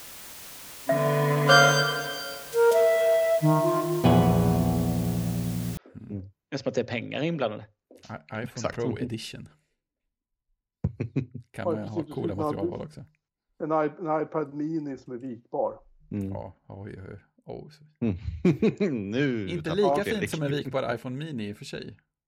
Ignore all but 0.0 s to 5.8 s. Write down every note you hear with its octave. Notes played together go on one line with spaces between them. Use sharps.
D3 B3 E5
A#4 C#5 F5 D6 G6
A#4
E5
D#3
F4
A#1 E2 B4 F#5 G#5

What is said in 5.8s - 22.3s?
Mm. Det är som att det är pengar inblandade. I- iPhone Exakt. Pro Edition. Kan man ha coola materialval du- också. En, en iPad Mini som är vikbar. Mm. Ja, oj, oj, oj. Oh, så- nu Inte lika fint som en vikbar iPhone Mini i och för sig.